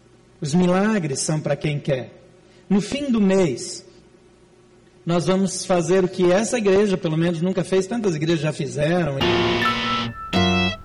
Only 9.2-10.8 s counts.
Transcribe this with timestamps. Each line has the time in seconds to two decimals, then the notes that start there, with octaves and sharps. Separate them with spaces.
9.21 D1 A#2 F3 B3 F7
9.62 E6 A6
10.33 F#2 F4 E5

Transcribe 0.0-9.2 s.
Os milagres são para quem quer. No fim do mês, nós vamos fazer o que essa igreja, pelo menos, nunca fez, tantas igrejas já fizeram,